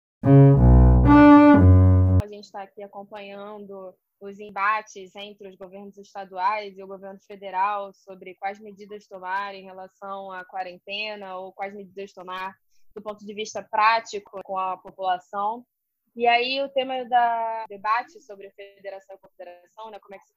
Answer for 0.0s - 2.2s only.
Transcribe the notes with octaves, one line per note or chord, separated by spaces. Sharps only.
C#3
B1
D4
F#2